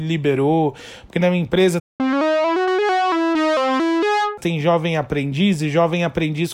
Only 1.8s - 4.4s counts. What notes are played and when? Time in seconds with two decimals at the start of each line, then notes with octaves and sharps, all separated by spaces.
2.00 C4
2.13 C#4
2.21 D#4
2.44 E4
2.56 F#4
2.67 F#4
2.79 G#4
2.89 F#4
3.12 E4
3.35 D#4
3.57 C4
3.80 E4
4.03 G#4